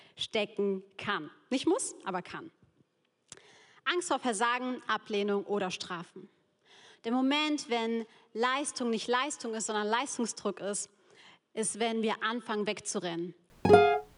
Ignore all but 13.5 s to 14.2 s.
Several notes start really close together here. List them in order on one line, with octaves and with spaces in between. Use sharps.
G#5 G#4 F5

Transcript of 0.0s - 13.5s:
stecken kann. Nicht muss, aber kann. Angst vor Versagen, Ablehnung oder Strafen. Der Moment, wenn Leistung nicht Leistung ist, sondern Leistungsdruck ist, ist, wenn wir anfangen wegzurennen